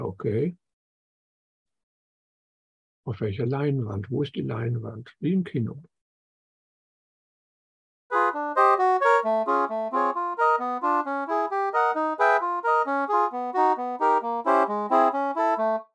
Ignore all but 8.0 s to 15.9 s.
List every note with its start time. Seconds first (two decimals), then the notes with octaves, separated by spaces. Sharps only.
8.11 F4 G#4 B4
8.34 D4
8.56 G4 C5 D#5
8.79 F#4
9.01 A#4 C#5
9.24 A3
9.47 C#4 F4 G#4
9.70 A3
9.92 C4 F4 G#4 C#5
10.15 F4
10.38 A#4 D#5
10.59 B3
10.82 D4 F4
11.06 C#4
11.27 E4 G#4
11.51 G4
11.73 A#4 D#5 F#5
11.95 D#4
12.19 G#4 B4 E5 G5
12.41 F4
12.64 A#4 D#5
12.86 C#4
13.09 F4 G#4
13.32 B3
13.54 D#4 F#4
13.77 B3
14.00 D#4 G4 A#4
14.22 A#3
14.45 C#4 E4 G4 C5
14.68 G#3
14.90 C4 E4 G#4
15.13 C#4
15.36 E4 A4
15.58 A3